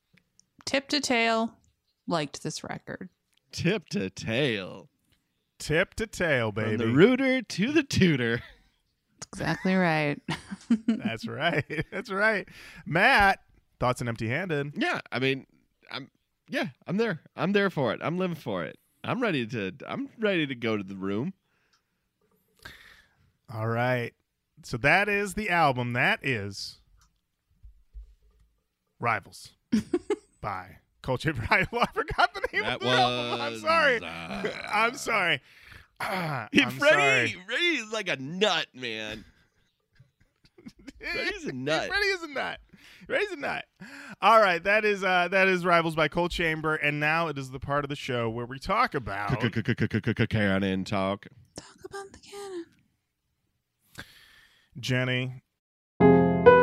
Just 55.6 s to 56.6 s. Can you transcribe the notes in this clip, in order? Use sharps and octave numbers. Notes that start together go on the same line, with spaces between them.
F2 C3 F3 G#3 G#4
B4